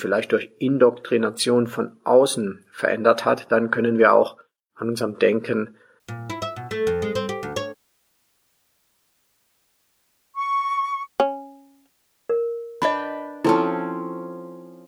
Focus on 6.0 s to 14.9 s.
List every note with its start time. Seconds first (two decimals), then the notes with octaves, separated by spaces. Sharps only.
6.08 A#2
6.30 E4
6.42 E5
6.56 B2
6.71 A3
6.87 F2
7.02 G#3
7.15 C4
7.29 G4
7.43 D2
7.56 C#5
10.36 C#6
11.20 C#4
12.29 A#4
12.82 D4 B4 D#5 G5 B5
13.44 F3 C4 C#4 E4 A4 A5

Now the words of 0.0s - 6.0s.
vielleicht durch Indoktrination von außen verändert hat, dann können wir auch an unserem Denken